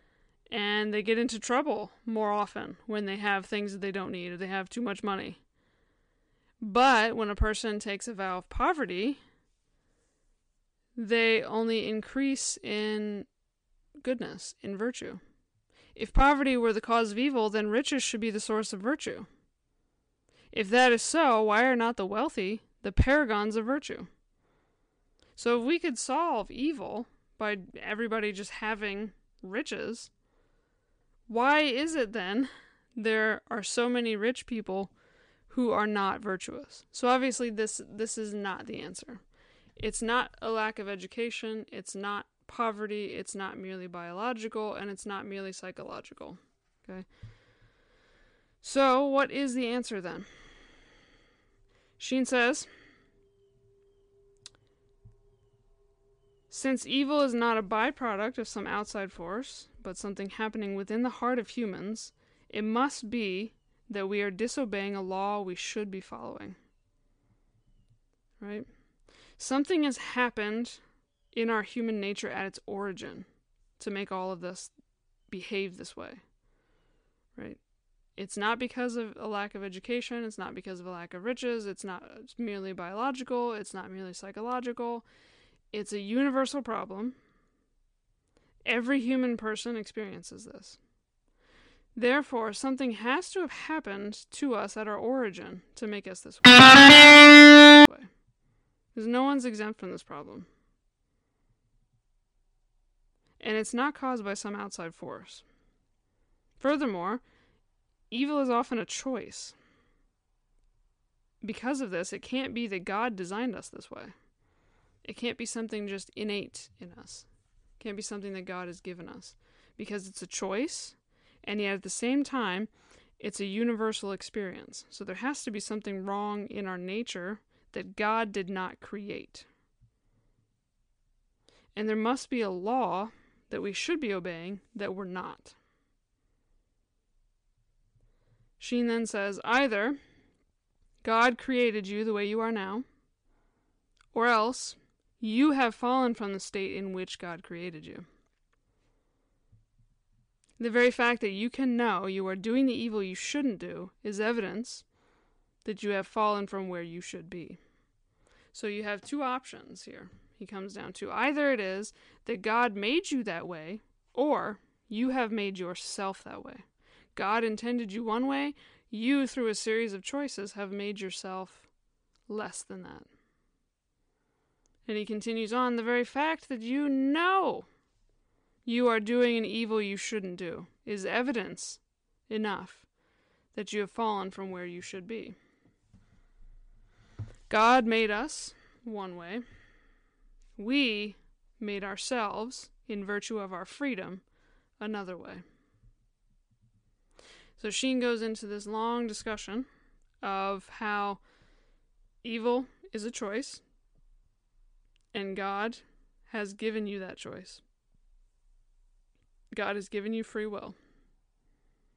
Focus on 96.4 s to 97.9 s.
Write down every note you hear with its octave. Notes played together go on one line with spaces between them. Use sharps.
B3
C4
C#4
D4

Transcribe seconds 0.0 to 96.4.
And they get into trouble more often when they have things that they don't need or they have too much money. But when a person takes a vow of poverty, they only increase in goodness, in virtue. If poverty were the cause of evil, then riches should be the source of virtue. If that is so, why are not the wealthy the paragons of virtue? So if we could solve evil by everybody just having riches, why is it then there are so many rich people who are not virtuous? So obviously this this is not the answer. It's not a lack of education, it's not poverty, it's not merely biological, and it's not merely psychological. Okay? So, what is the answer then? Sheen says Since evil is not a byproduct of some outside force, but something happening within the heart of humans, it must be that we are disobeying a law we should be following. Right? Something has happened in our human nature at its origin to make all of this behave this way. Right? It's not because of a lack of education, it's not because of a lack of riches, it's not merely biological, it's not merely psychological. It's a universal problem. Every human person experiences this. Therefore, something has to have happened to us at our origin to make us this